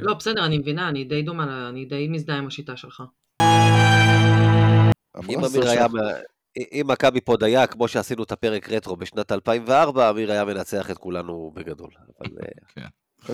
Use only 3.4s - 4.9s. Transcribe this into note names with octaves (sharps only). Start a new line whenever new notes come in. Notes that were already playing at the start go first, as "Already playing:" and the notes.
Already playing: A2 E3 G#5
G5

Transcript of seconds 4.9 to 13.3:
אם אמיר היה אם מכבי פה דיה, כמו שעשינו את הפרק רטרו בשנת 2004, אמיר היה מנצח את כולנו בגדול. אבל... אה.